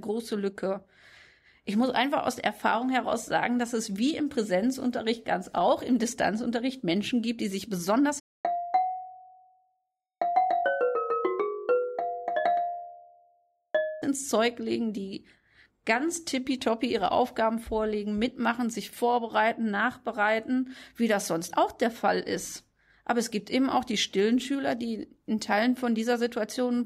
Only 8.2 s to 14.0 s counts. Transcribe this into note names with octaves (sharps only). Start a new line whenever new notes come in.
F5
F#5
F5
F#5
F5
C#5
B4
A#4
A#4
F#4
G#4
B4
F5
F5
D#5
F5
F5
D#5